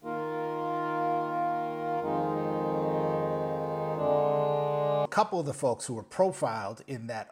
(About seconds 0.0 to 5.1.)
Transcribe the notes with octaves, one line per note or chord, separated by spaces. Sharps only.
D#3 A#3 F4 A#4
F2 D#3 G#3 D#4
D3 G#3 D4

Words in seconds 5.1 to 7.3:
couple of the folks who were profiled in that